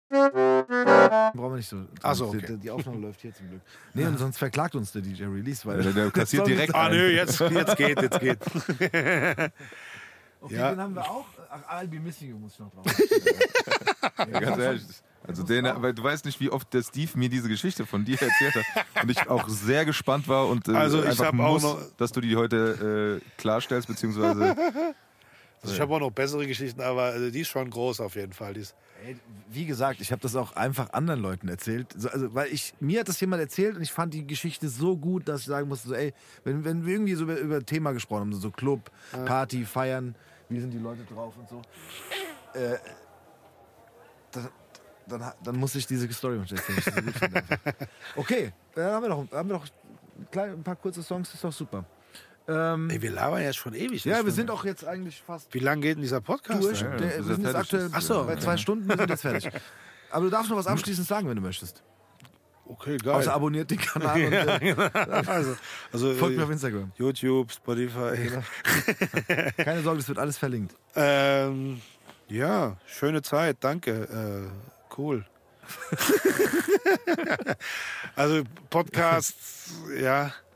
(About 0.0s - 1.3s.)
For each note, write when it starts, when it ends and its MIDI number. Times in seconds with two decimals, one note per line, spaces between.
0.13 0.26 61
0.34 0.60 48
0.70 0.83 59
0.86 1.06 48
0.86 1.06 55
0.86 1.06 58
0.86 1.06 59
0.86 1.06 61
1.10 1.28 57